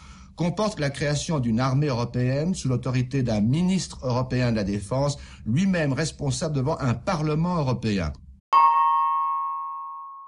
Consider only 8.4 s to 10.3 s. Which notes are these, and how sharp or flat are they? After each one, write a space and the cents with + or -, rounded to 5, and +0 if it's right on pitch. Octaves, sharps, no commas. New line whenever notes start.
A#5 +0 C#6 -25